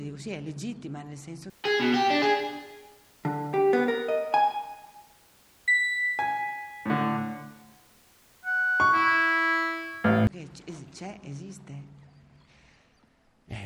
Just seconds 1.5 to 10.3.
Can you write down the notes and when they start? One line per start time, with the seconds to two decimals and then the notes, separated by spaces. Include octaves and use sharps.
1.65 G#4
1.79 B2
1.94 G4
2.10 D4
2.22 G#4
3.25 D3
3.54 G4
3.73 B3
3.88 A#4
4.08 D#5
4.34 G#5
5.68 B6
6.19 G#5
6.86 A2 D3
8.45 F#5
8.80 C#6
8.93 E4
10.04 A1 F5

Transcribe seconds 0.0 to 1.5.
dico sì, è legittima nel senso